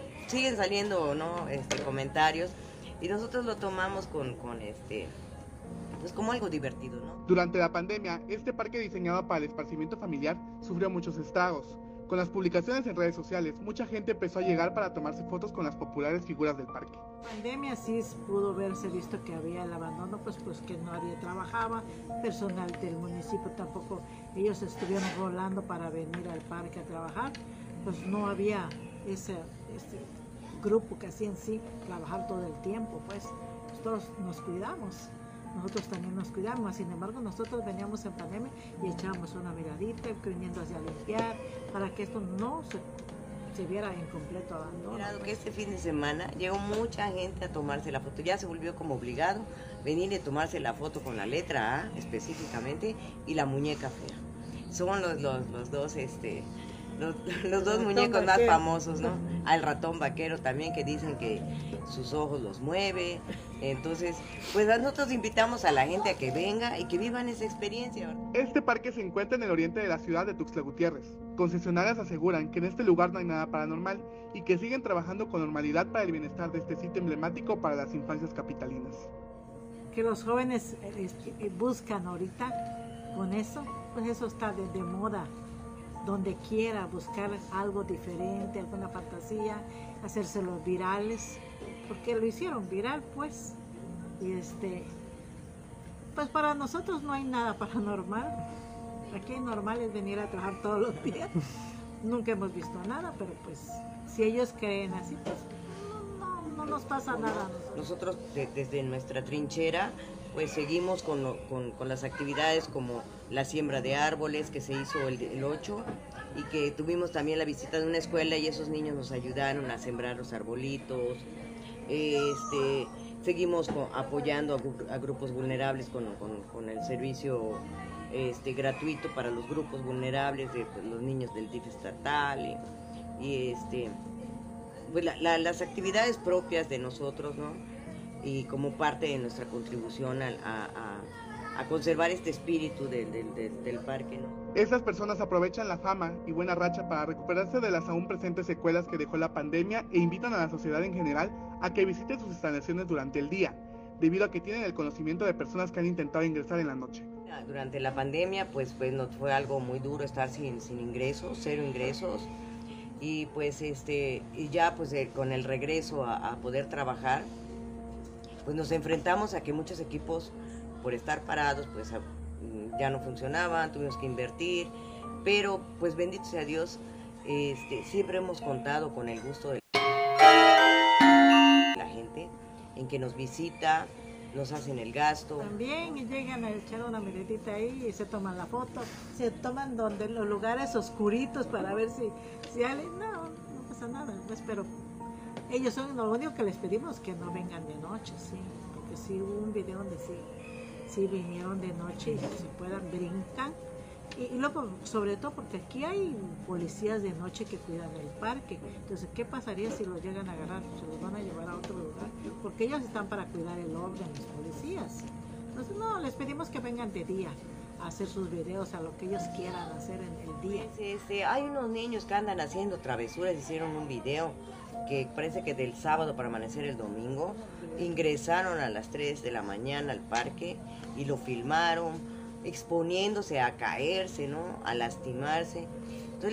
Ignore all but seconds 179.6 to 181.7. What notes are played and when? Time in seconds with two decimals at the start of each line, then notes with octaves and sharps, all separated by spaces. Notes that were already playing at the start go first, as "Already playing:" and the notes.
179.75 G#4 F5 C6 C#6
180.19 E4 A4 D#5 G5 G#5 F6 B6 F#7
180.58 C5 A#5 G6 C7 F#7
181.01 C#4 F4 F#6 A6 A#6
181.30 D6 E7 F7